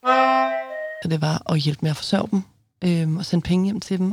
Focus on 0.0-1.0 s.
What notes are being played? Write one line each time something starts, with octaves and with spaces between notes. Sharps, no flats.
C4 E5
D#5